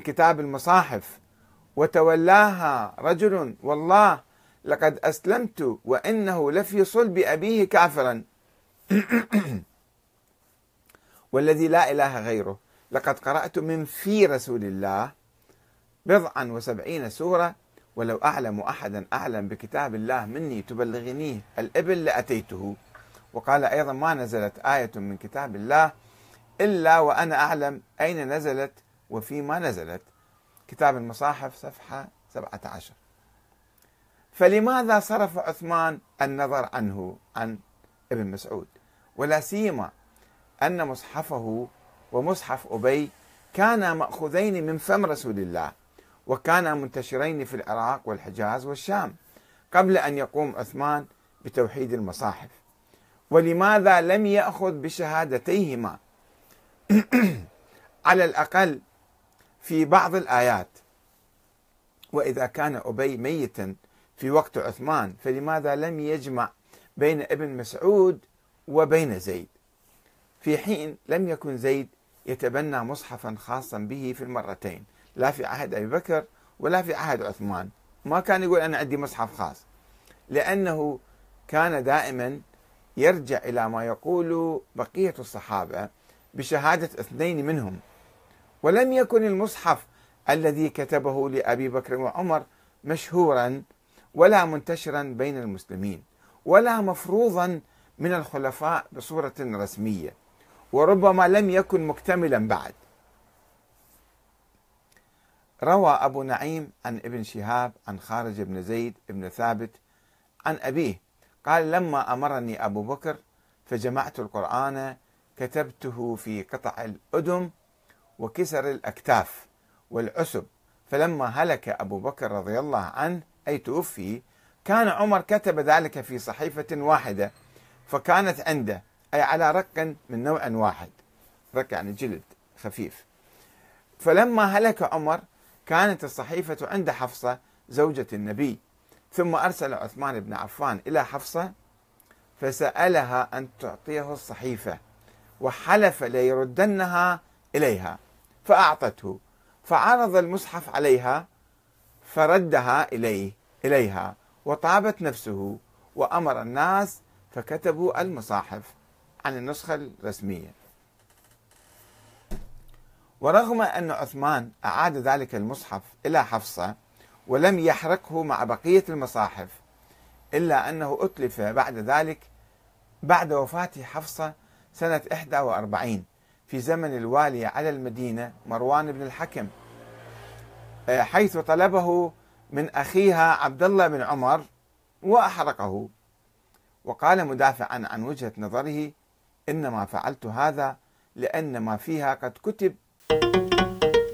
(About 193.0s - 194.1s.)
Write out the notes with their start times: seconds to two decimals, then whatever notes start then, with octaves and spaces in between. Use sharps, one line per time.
193.10 D#3
193.22 F4
193.34 F#3
193.52 F4
193.58 F#3 F#4
193.82 D#3
193.94 A#4